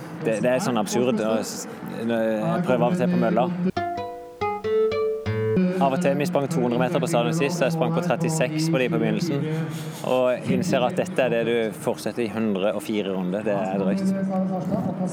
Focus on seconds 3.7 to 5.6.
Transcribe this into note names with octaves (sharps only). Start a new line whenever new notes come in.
F4
B4
G#4
A3
D5
A2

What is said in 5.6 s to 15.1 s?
Av og til Vi sprang 200 meter på stadion sist, og jeg sprang på 36 på de på begynnelsen. Og innser at dette er det du fortsetter i 104 runder. Det er drøyt.